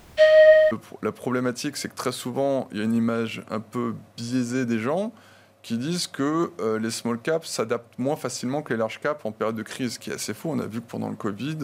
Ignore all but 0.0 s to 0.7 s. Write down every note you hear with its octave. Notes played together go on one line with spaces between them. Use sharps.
D#5